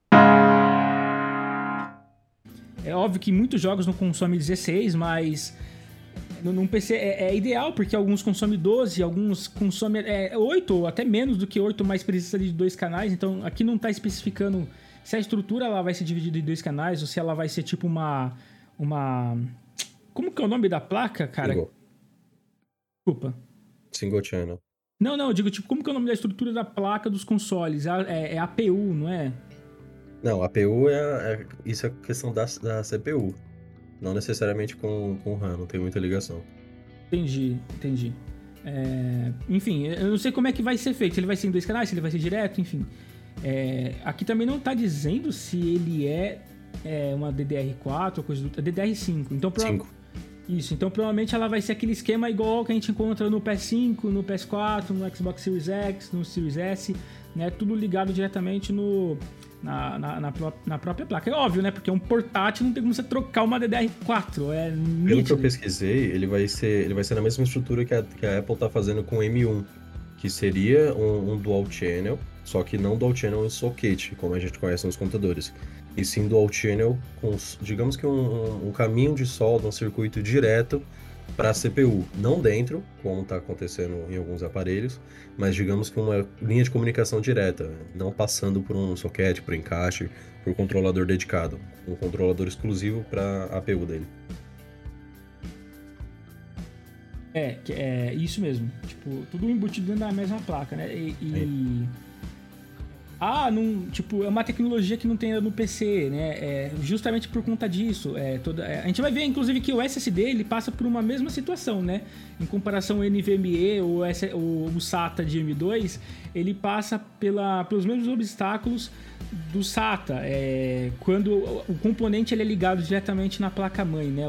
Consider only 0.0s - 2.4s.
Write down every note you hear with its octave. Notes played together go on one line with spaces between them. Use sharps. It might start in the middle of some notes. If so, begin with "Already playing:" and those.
G#2 C#3 G#3